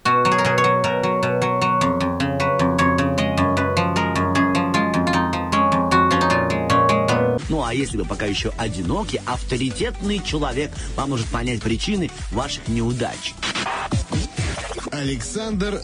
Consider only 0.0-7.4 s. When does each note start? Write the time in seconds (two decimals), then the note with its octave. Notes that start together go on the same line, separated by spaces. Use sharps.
0.05 B2 F#4
0.25 F#3
0.31 G#4
0.38 A#4
0.45 B2 G#4
0.58 C#5
0.64 F#3
0.84 B2 A#4
1.03 F#3
1.23 B2
1.42 F#3
1.61 F#3
1.81 F2
2.00 F2
2.20 C#3
2.40 F#3 B4
2.59 F2
2.78 F2 C#5
2.98 C#3
3.18 G#3 D#5
3.37 F#2
3.57 F#2 B4
3.77 F3
3.96 G#3 A#4
4.15 F#2
4.35 F#2 G#4
4.55 F3
4.74 G#3 F4
4.94 F2
5.07 F4
5.13 F2 D#4
5.33 F3
5.52 G#3 C#4
5.72 F2
5.91 F2 F#4
6.11 F3 C#4
6.21 D#4
6.30 A#2 F4
6.50 G#3
6.70 A#2 C#4
6.89 G#3
7.08 A#2 B3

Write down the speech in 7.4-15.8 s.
Ну а если вы пока еще одиноки, авторитетный человек поможет понять причины ваших неудач. Александр